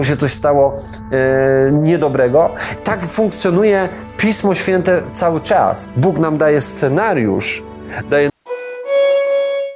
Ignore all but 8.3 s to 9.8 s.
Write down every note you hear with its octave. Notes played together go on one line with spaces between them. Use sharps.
B4
C#5
C#5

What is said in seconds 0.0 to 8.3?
się coś stało e, niedobrego. Tak funkcjonuje Pismo Święte cały czas. Bóg nam daje scenariusz, daje